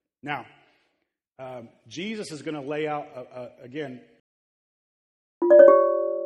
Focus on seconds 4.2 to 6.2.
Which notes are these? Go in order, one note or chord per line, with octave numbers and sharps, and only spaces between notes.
F4
D5
C#5
G4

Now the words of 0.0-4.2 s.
Now, um, Jesus is going to lay out, uh, uh, again,